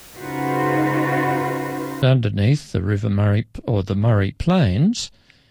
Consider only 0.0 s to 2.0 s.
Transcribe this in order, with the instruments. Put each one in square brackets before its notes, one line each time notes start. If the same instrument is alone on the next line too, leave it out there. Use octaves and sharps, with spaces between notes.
[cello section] C#3 D#4 F4 F#4 B4 C5